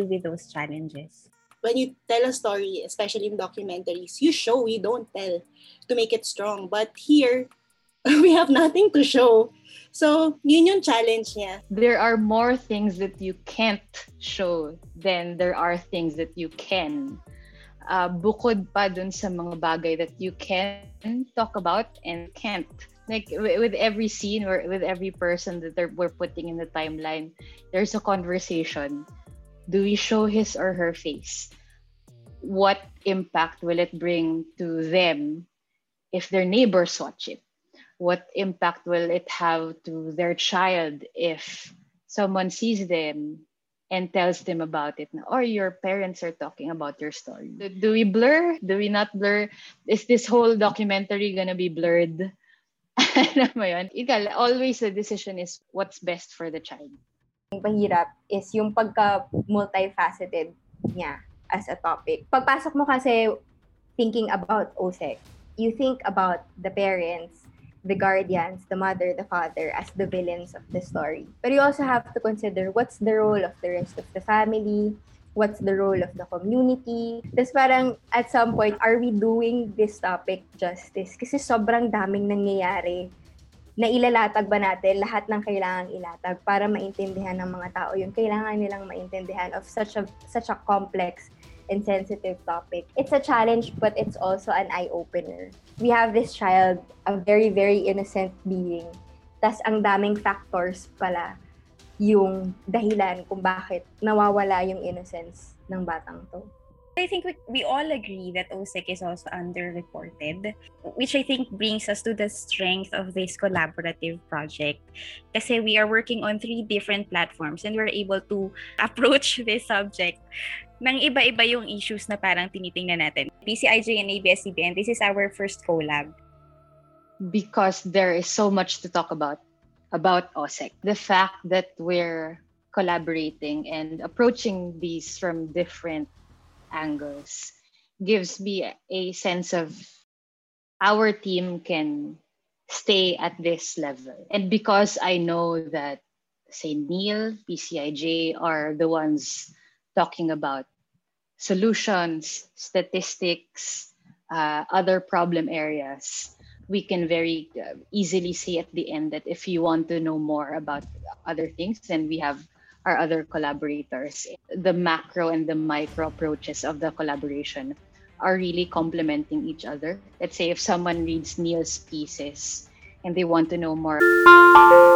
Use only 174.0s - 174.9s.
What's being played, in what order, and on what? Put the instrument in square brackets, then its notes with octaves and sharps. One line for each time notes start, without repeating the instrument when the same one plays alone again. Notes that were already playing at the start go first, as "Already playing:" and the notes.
Already playing: [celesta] F4 A4 F6 A6
F4 C6 F6
A5 D6
C5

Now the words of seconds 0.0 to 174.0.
with those challenges? When you tell a story, especially in documentaries, you show, you don't tell to make it strong. But here, we have nothing to show. So, yun yung challenge niya. There are more things that you can't show than there are things that you can. Uh, bukod pa dun sa mga bagay that you can talk about and can't like with every scene or with every person that we're putting in the timeline there's a conversation. Do we show his or her face? What impact will it bring to them if their neighbors watch it? What impact will it have to their child if someone sees them and tells them about it? Or your parents are talking about your story. Do we blur? Do we not blur? Is this whole documentary gonna be blurred Alam mo yun? Ikaw, always the decision is what's best for the child. Yung pahirap is yung pagka-multifaceted niya as a topic. Pagpasok mo kasi thinking about OSEC, you think about the parents, the guardians, the mother, the father as the villains of the story. But you also have to consider what's the role of the rest of the family, what's the role of the community. Tapos parang at some point, are we doing this topic justice? Kasi sobrang daming nangyayari na ilalatag ba natin lahat ng kailangang ilatag para maintindihan ng mga tao yung kailangan nilang maintindihan of such a such a complex and sensitive topic. It's a challenge but it's also an eye-opener. We have this child, a very, very innocent being. Tas ang daming factors pala yung dahilan kung bakit nawawala yung innocence ng batang to. I think we, we all agree that OSEC is also underreported, which I think brings us to the strength of this collaborative project. Kasi we are working on three different platforms and we're able to approach this subject ng iba-iba yung issues na parang tinitingnan natin. PCIJ and ABS-CBN, this is our first collab. Because there is so much to talk about, about OSEC. The fact that we're collaborating and approaching these from different angles gives me a sense of our team can stay at this level. And because I know that, say, Neil, PCIJ are the ones talking about solutions, statistics, uh, other problem areas, we can very uh, easily see at the end that if you want to know more about other things, then we have our other collaborators. The macro and the micro approaches of the collaboration are really complementing each other. Let's say if someone reads Neil's pieces and they want to know more